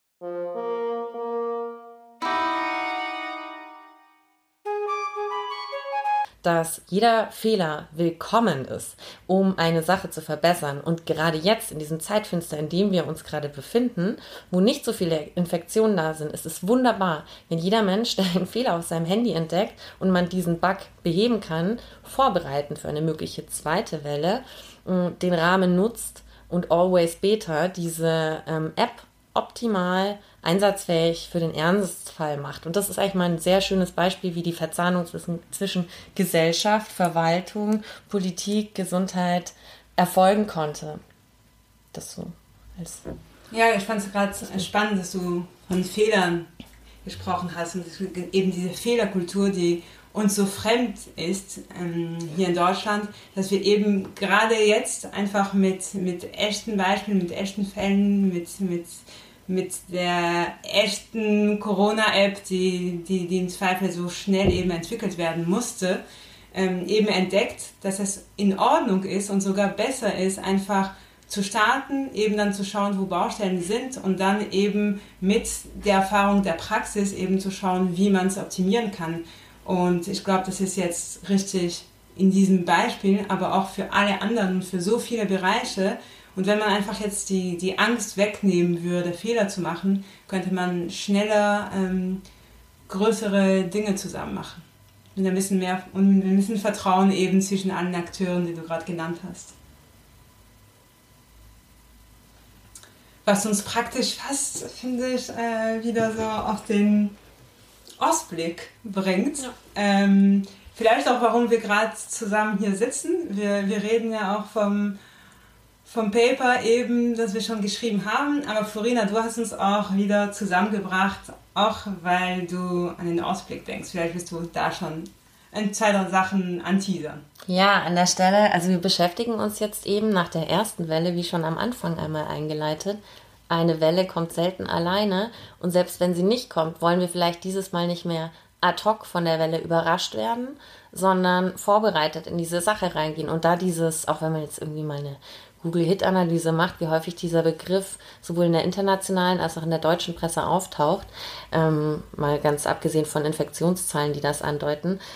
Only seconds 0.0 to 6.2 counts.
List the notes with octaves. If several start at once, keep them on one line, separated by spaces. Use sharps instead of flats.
F3
A#3
A#3
D#4 E4 G4 F#5
G#4
D6
G#4
B5
C#6
C#5
G#5
G#5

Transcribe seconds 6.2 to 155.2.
dass jeder Fehler willkommen ist, um eine Sache zu verbessern. Und gerade jetzt, in diesem Zeitfenster, in dem wir uns gerade befinden, wo nicht so viele Infektionen da sind, ist es wunderbar, wenn jeder Mensch, der einen Fehler auf seinem Handy entdeckt und man diesen Bug beheben kann, vorbereiten für eine mögliche zweite Welle, den Rahmen nutzt, und Always Beta diese ähm, App optimal einsatzfähig für den Ernstfall macht. Und das ist eigentlich mal ein sehr schönes Beispiel, wie die Verzahnung zwischen Gesellschaft, Verwaltung, Politik, Gesundheit erfolgen konnte. Das so als. Ja, ich fand es gerade spannend, dass du von Fehlern gesprochen hast und eben diese Fehlerkultur, die uns so fremd ist ähm, hier in Deutschland, dass wir eben gerade jetzt einfach mit, mit echten Beispielen, mit echten Fällen, mit, mit, mit der echten Corona-App, die, die, die im Zweifel so schnell eben entwickelt werden musste, ähm, eben entdeckt, dass es in Ordnung ist und sogar besser ist, einfach zu starten, eben dann zu schauen, wo Baustellen sind und dann eben mit der Erfahrung der Praxis eben zu schauen, wie man es optimieren kann. Und ich glaube, das ist jetzt richtig in diesem Beispiel, aber auch für alle anderen, für so viele Bereiche. Und wenn man einfach jetzt die, die Angst wegnehmen würde, Fehler zu machen, könnte man schneller ähm, größere Dinge zusammen machen. Und ein bisschen mehr und ein bisschen Vertrauen eben zwischen allen Akteuren, die du gerade genannt hast. Was uns praktisch fast, finde ich, äh, wieder so auf den Ausblick bringt. Ja. Ähm, vielleicht auch, warum wir gerade zusammen hier sitzen. Wir, wir reden ja auch vom, vom Paper eben, das wir schon geschrieben haben. Aber Florina, du hast uns auch wieder zusammengebracht, auch weil du an den Ausblick denkst. Vielleicht bist du da schon ein, zwei drei Sachen anteasern. Ja, an der Stelle, also wir beschäftigen uns jetzt eben nach der ersten Welle, wie schon am Anfang einmal eingeleitet, eine Welle kommt selten alleine und selbst wenn sie nicht kommt, wollen wir vielleicht dieses Mal nicht mehr ad hoc von der Welle überrascht werden, sondern vorbereitet in diese Sache reingehen und da dieses, auch wenn man jetzt irgendwie mal eine Google-Hit-Analyse macht, wie häufig dieser Begriff sowohl in der internationalen als auch in der deutschen Presse auftaucht, ähm, mal ganz abgesehen von Infektionszahlen, die das andeuten,